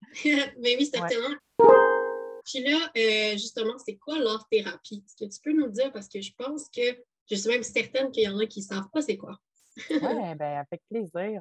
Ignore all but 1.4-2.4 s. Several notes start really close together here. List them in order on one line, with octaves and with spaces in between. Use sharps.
A#4 G#4 C5